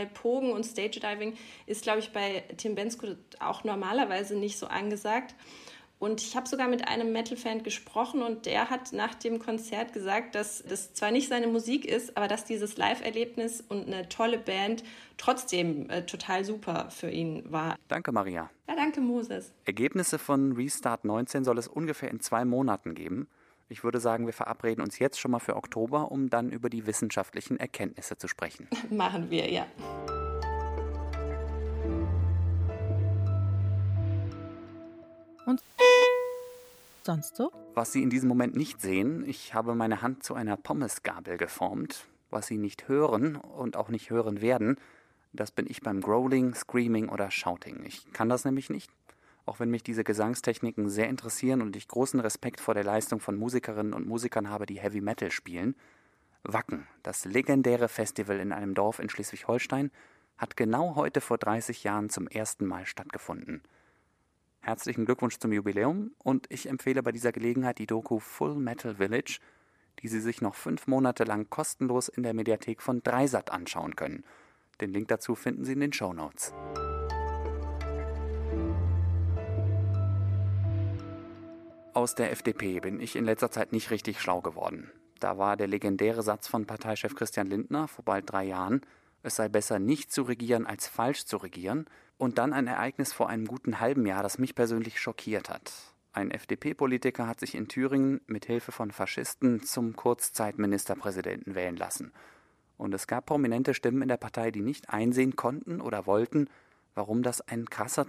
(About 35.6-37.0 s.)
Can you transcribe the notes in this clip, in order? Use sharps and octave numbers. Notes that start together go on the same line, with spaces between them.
B4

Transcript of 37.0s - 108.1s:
sonst so? Was Sie in diesem Moment nicht sehen, ich habe meine Hand zu einer Pommesgabel geformt. Was Sie nicht hören und auch nicht hören werden, das bin ich beim Growling, Screaming oder Shouting. Ich kann das nämlich nicht. Auch wenn mich diese Gesangstechniken sehr interessieren und ich großen Respekt vor der Leistung von Musikerinnen und Musikern habe, die Heavy Metal spielen. Wacken, das legendäre Festival in einem Dorf in Schleswig-Holstein, hat genau heute vor 30 Jahren zum ersten Mal stattgefunden. Herzlichen Glückwunsch zum Jubiläum und ich empfehle bei dieser Gelegenheit die Doku Full Metal Village, die Sie sich noch fünf Monate lang kostenlos in der Mediathek von Dreisat anschauen können. Den Link dazu finden Sie in den Show Notes. Aus der FDP bin ich in letzter Zeit nicht richtig schlau geworden. Da war der legendäre Satz von Parteichef Christian Lindner vor bald drei Jahren, es sei besser nicht zu regieren als falsch zu regieren, und dann ein Ereignis vor einem guten halben Jahr, das mich persönlich schockiert hat. Ein FDP-Politiker hat sich in Thüringen mit Hilfe von Faschisten zum Kurzzeitministerpräsidenten wählen lassen. Und es gab prominente Stimmen in der Partei, die nicht einsehen konnten oder wollten, warum das ein krasser